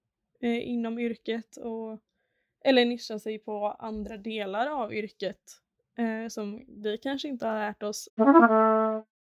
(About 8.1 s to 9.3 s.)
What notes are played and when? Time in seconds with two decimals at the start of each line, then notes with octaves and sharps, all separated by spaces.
8.18 A3
8.25 C#4
8.33 E4
8.40 A#3
8.48 A3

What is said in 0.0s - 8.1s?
inom yrket och eller nischa sig på andra delar av yrket eh, som vi kanske inte har lärt oss.